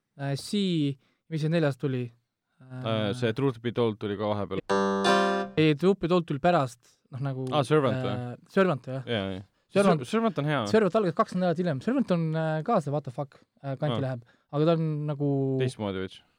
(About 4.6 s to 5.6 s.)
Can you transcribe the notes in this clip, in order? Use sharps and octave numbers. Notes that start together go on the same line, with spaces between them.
G2
G3 C4 F4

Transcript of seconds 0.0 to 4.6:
uh,, Sea, mis see neljas tuli äh, see Truth Be Told tuli ka vahepeal.